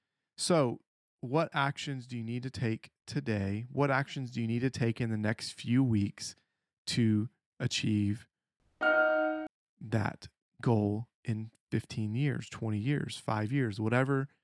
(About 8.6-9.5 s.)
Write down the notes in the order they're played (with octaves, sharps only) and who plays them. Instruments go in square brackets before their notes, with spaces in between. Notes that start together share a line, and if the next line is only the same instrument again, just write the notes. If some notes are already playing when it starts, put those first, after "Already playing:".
[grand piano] D#4 F#5 F6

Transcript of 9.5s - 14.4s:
that goal in 15 years, 20 years, five years, whatever